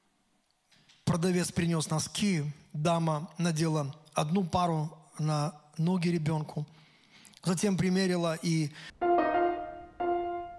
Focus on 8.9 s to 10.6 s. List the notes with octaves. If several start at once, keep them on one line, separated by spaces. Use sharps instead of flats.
F4 F5
D#4 D#5
F4 F5
F4 F5